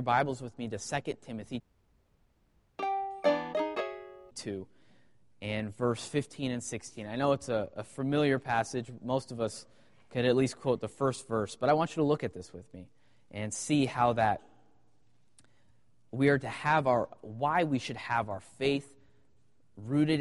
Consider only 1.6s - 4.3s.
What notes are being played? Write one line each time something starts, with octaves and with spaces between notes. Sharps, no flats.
G4 G5
E3 B3 D4 D5 F#5
D#4 G#4 D#5
F#4 G#4 C#5 D#5 E5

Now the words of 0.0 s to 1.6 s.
Bibles with me to 2 Timothy